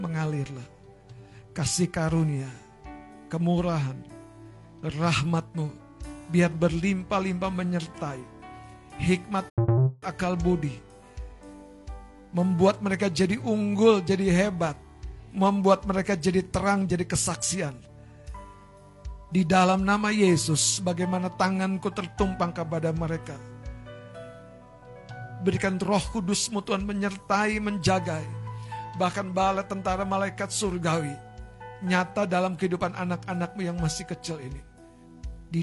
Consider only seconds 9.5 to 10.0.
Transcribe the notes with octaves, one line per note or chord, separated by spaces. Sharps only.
A#2
A#2
C3